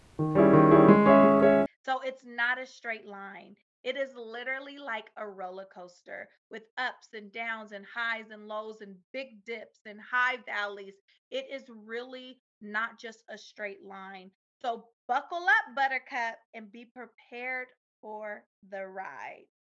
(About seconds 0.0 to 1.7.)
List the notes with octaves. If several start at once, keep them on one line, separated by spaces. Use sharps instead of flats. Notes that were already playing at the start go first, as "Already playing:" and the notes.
D#3
G3 C#4 E4 G#4
D#3
G3 C#4 E4 G#4
G#3
C#4 G#4 C#5 E5
G#3
C#4 G#4 C#5 E5